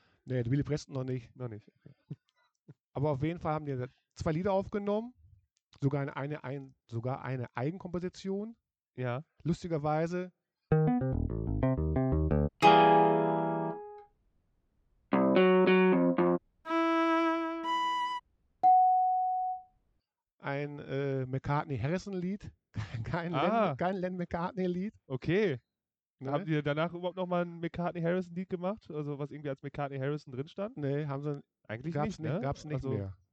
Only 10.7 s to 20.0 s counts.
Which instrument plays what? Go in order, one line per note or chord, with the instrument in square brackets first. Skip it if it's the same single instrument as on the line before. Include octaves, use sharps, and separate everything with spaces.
[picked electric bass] D#3
B3
C3
D#1
A1
G#1
C3
D#2
C3
D#2
D2
[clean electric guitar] E3 G3 A#3 [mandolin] G#4
[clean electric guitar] C2
F#3
F#3
F2
F2
[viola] E4
B5
[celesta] F#5